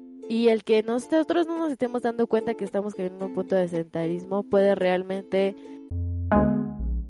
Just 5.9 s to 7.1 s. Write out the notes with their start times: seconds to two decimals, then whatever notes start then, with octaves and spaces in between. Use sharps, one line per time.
5.91 F2
6.32 D2 G#3 B3
6.79 A#1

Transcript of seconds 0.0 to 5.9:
y el que nosotros no nos estemos dando cuenta que estamos cayendo en un punto de sedentarismo puede realmente